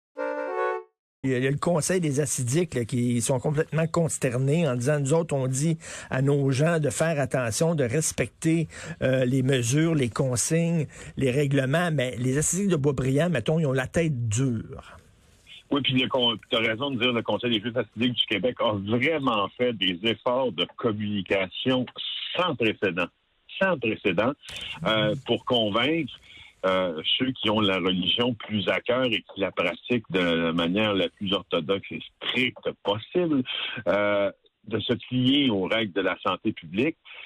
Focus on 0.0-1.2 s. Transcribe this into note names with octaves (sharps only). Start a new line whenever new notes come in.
D4 A#4 C5
A#4 C5
F#4 A4
B4 C#5